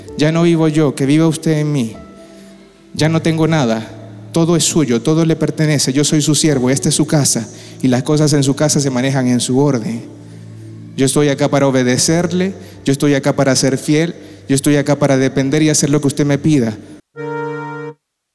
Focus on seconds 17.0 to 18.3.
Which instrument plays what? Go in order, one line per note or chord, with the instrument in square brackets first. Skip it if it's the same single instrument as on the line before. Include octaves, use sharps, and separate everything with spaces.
[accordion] D3 A#4